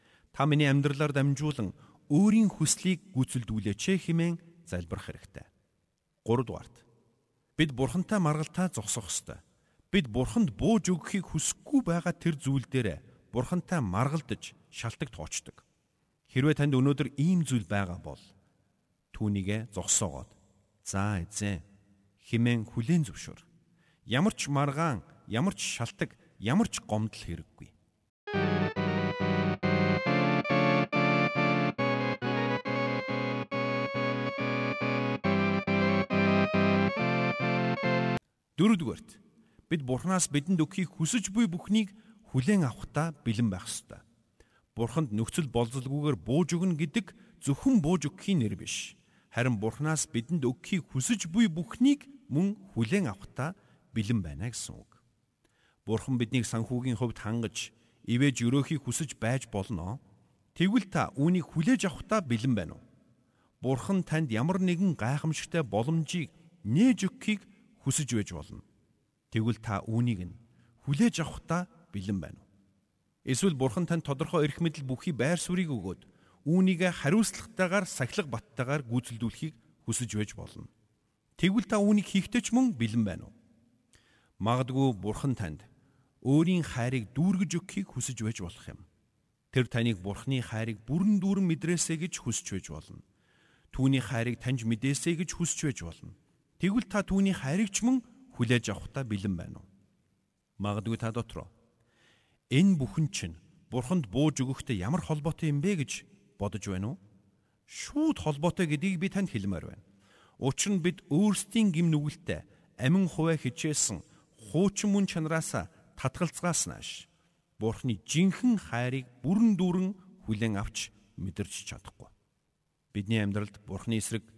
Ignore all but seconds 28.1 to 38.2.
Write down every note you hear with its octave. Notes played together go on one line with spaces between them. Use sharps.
G#4
G2 D#3 F#3 G4
A4
G#4
A4
G2 D#3 F#3 B4
A#4
B4
G2 D#3 F#3
G2 D#3 F#3 C5
C#3 F3 A3 D4
D5
C#3 F3 A3 D4 C#5
C#3 F3 A3 D4 D5
C#3 F3 A3 D4
B2 G#3 C#4 C#5
C5
B2 G#3 C#4 F#4
A#4
B4
B2 G#3 C#4 C5
C#5
C5
B2 G#3 C#4
B2 G#3 C#4 C#5
B2 G#3 C#4
C#5
B2 G#3 C#4 D5
B2 G#3 C#4
G2 E3 G3 C4 C#5
D5
D5
G2 E3 G3 C4 D5
C5
C#5
G2 E3 G3 C4 D#5
D5
D#5
G2 E3 G3 C4
C#5
C3 F3 A3 D5
C3 F3 A3
C#5
C3 F3 A3 C5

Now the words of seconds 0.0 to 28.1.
Та миний амьдралаар дамжуулан өөрийн хүслийг гүйцэлдүүлээч хэмээн залбирах хэрэгтэй. 3 дугаарт бид бурхантай маргалтаа зогсох ёстой. Бид бурханд бууж өгөхийг хүсэхгүй байгаа тэр зүйл дээр бурхантай маргалдаж шалтак тоочдог. Хэрвээ танд өнөөдөр ийм зүйл байгаа бол түүнийгэ зогсоогоод за эзэн химэн хүлээн зөвшөөр. Ямар ч маргаан, ямар ч шалтак, ямар ч гомдол хэрэггүй.